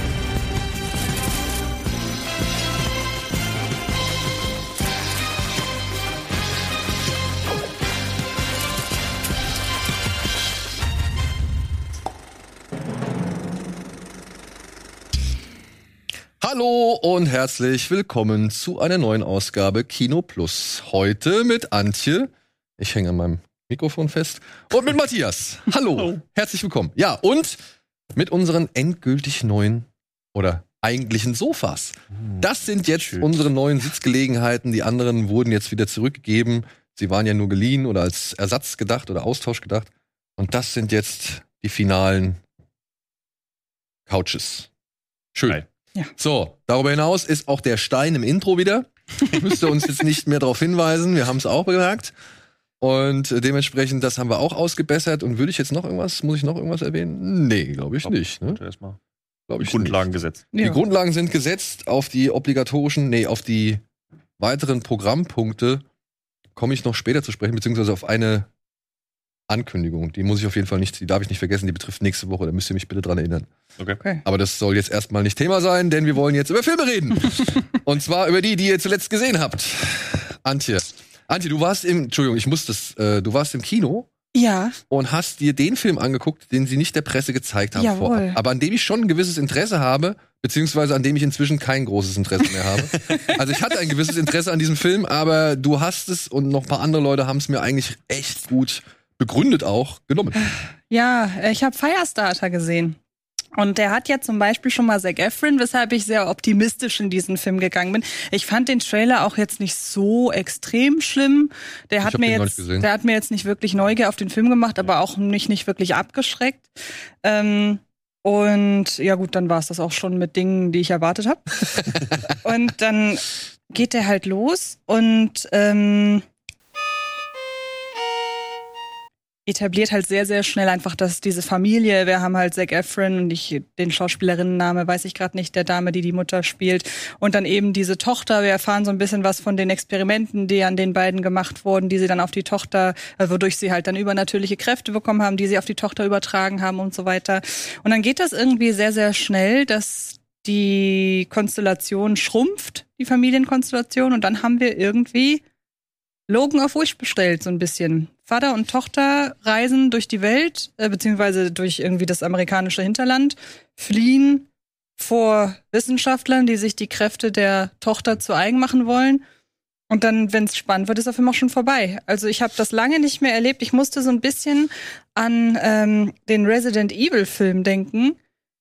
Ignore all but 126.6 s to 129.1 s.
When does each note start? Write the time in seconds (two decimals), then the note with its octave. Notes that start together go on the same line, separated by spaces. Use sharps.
126.75 D5 D#6
127.34 C5
127.94 A#4 F#5
128.75 A#5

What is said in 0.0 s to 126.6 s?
Hallo und herzlich willkommen zu einer neuen Ausgabe Kino Plus. Heute mit Antje. Ich hänge an meinem Mikrofon fest. Und mit Matthias. Hallo. Herzlich willkommen. Ja, und mit unseren endgültig neuen oder eigentlichen Sofas. Das sind jetzt Schön. unsere neuen Sitzgelegenheiten. Die anderen wurden jetzt wieder zurückgegeben. Sie waren ja nur geliehen oder als Ersatz gedacht oder Austausch gedacht. Und das sind jetzt die finalen Couches. Schön. Geil. Ja. So, darüber hinaus ist auch der Stein im Intro wieder. Müsste uns jetzt nicht mehr darauf hinweisen. Wir haben es auch bemerkt. Und dementsprechend, das haben wir auch ausgebessert. Und würde ich jetzt noch irgendwas, muss ich noch irgendwas erwähnen? Nee, glaube ich Glaub, nicht. Ne? Erstmal Glaub ich Grundlagen gesetzt. nicht. Die Grundlagen sind gesetzt auf die obligatorischen, nee, auf die weiteren Programmpunkte komme ich noch später zu sprechen, beziehungsweise auf eine Ankündigung. Die muss ich auf jeden Fall nicht, die darf ich nicht vergessen, die betrifft nächste Woche. Da müsst ihr mich bitte dran erinnern. Okay. Aber das soll jetzt erstmal nicht Thema sein, denn wir wollen jetzt über Filme reden. Und zwar über die, die ihr zuletzt gesehen habt. Antje. Antje, du warst im, Entschuldigung, ich muss das, äh, du warst im Kino Ja, und hast dir den Film angeguckt, den sie nicht der Presse gezeigt haben Jawohl. vorab. Aber an dem ich schon ein gewisses Interesse habe, beziehungsweise an dem ich inzwischen kein großes Interesse mehr habe. also ich hatte ein gewisses Interesse an diesem Film, aber du hast es und noch ein paar andere Leute haben es mir eigentlich echt gut begründet auch genommen. ja, ich habe Firestarter gesehen. Und der hat ja zum Beispiel schon mal Zac Efron, weshalb ich sehr optimistisch in diesen Film gegangen bin. Ich fand den Trailer auch jetzt nicht so extrem schlimm. Der hat mir jetzt, der hat mir jetzt nicht wirklich Neugier auf den Film gemacht, aber auch mich nicht wirklich abgeschreckt. Ähm, und ja gut, dann war es das auch schon mit Dingen, die ich erwartet habe. und dann geht der halt los und ähm,